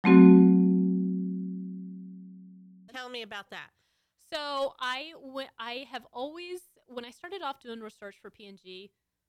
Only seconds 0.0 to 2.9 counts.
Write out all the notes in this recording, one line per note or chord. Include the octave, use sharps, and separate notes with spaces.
F#3 A3 C4 F#4